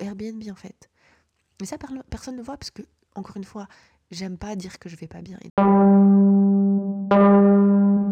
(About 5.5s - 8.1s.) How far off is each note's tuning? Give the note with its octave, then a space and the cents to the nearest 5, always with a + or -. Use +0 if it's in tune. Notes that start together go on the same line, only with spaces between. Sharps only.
G3 +15
G3 +35